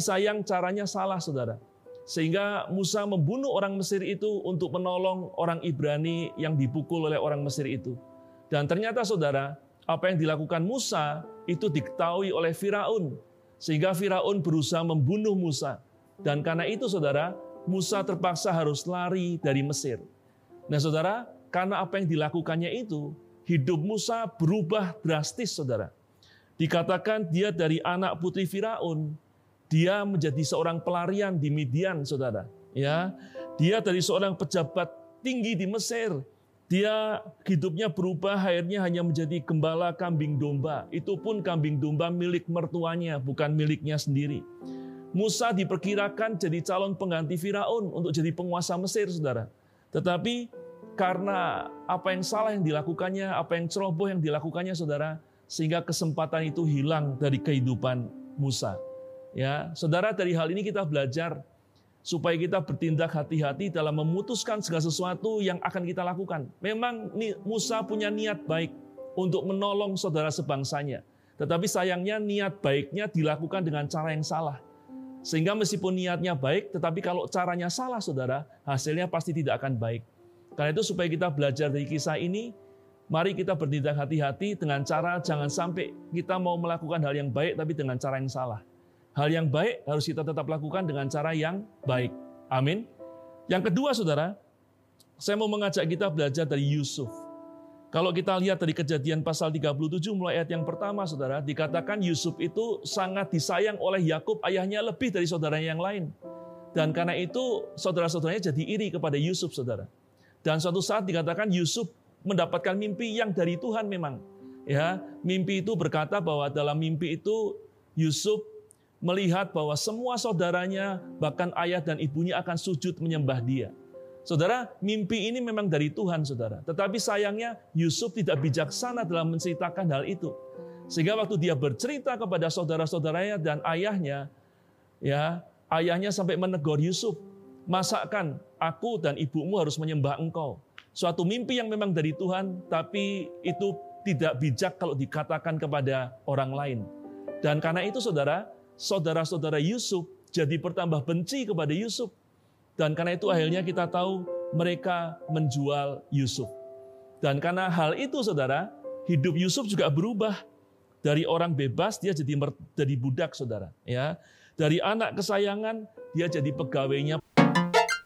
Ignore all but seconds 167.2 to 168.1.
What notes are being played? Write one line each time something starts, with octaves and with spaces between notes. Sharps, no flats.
D3 F3 A#3 B3 C#4
F3 B5 A6
A4 A#4 E5 F5 A5 A#5
F6 G6 C7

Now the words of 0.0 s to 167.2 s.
sayang caranya salah saudara. Sehingga Musa membunuh orang Mesir itu untuk menolong orang Ibrani yang dipukul oleh orang Mesir itu. Dan ternyata saudara, apa yang dilakukan Musa itu diketahui oleh Firaun sehingga Firaun berusaha membunuh Musa. Dan karena itu saudara, Musa terpaksa harus lari dari Mesir. Nah saudara, karena apa yang dilakukannya itu, hidup Musa berubah drastis saudara. Dikatakan dia dari anak putri Firaun, dia menjadi seorang pelarian di Midian, saudara. Ya, dia dari seorang pejabat tinggi di Mesir, dia hidupnya berubah akhirnya hanya menjadi gembala kambing domba. Itu pun kambing domba milik mertuanya, bukan miliknya sendiri. Musa diperkirakan jadi calon pengganti Firaun untuk jadi penguasa Mesir, saudara. Tetapi karena apa yang salah yang dilakukannya, apa yang ceroboh yang dilakukannya, saudara, sehingga kesempatan itu hilang dari kehidupan Musa. Ya, saudara, dari hal ini kita belajar supaya kita bertindak hati-hati dalam memutuskan segala sesuatu yang akan kita lakukan. Memang Musa punya niat baik untuk menolong saudara sebangsanya. Tetapi sayangnya niat baiknya dilakukan dengan cara yang salah. Sehingga meskipun niatnya baik, tetapi kalau caranya salah saudara, hasilnya pasti tidak akan baik. Karena itu supaya kita belajar dari kisah ini, mari kita bertindak hati-hati dengan cara jangan sampai kita mau melakukan hal yang baik tapi dengan cara yang salah. Hal yang baik harus kita tetap lakukan dengan cara yang baik. Amin. Yang kedua, saudara, saya mau mengajak kita belajar dari Yusuf. Kalau kita lihat dari kejadian pasal 37 mulai ayat yang pertama, saudara, dikatakan Yusuf itu sangat disayang oleh Yakub ayahnya lebih dari saudaranya yang lain. Dan karena itu saudara-saudaranya jadi iri kepada Yusuf, saudara. Dan suatu saat dikatakan Yusuf mendapatkan mimpi yang dari Tuhan memang. Ya, mimpi itu berkata bahwa dalam mimpi itu Yusuf melihat bahwa semua saudaranya, bahkan ayah dan ibunya akan sujud menyembah dia. Saudara, mimpi ini memang dari Tuhan, saudara. Tetapi sayangnya Yusuf tidak bijaksana dalam menceritakan hal itu. Sehingga waktu dia bercerita kepada saudara-saudaranya dan ayahnya, ya ayahnya sampai menegur Yusuf, masakan aku dan ibumu harus menyembah engkau. Suatu mimpi yang memang dari Tuhan, tapi itu tidak bijak kalau dikatakan kepada orang lain. Dan karena itu saudara, saudara-saudara Yusuf jadi bertambah benci kepada Yusuf. Dan karena itu akhirnya kita tahu mereka menjual Yusuf. Dan karena hal itu saudara, hidup Yusuf juga berubah. Dari orang bebas dia jadi jadi budak saudara. Ya, Dari anak kesayangan dia jadi pegawainya